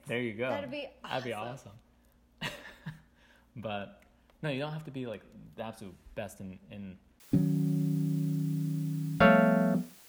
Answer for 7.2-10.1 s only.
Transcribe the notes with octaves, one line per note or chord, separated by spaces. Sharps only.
D#3 F#3 C#4
F3 G3 A3 B3 C#5 F5